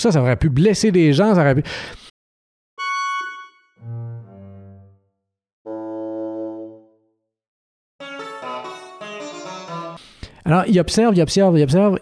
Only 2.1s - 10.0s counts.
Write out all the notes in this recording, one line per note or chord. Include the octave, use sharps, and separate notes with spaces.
C#6 F#6
A#2
G2
A2
C#4
A4
B2
F#4
G#3
D4
F4
F#3
E3